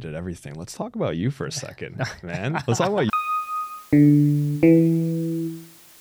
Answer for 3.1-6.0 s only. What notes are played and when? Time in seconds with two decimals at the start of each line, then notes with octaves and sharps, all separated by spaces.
3.13 D#6
3.93 D3
4.63 E3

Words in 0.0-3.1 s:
at everything, let's talk about you for a second, man. Let's talk about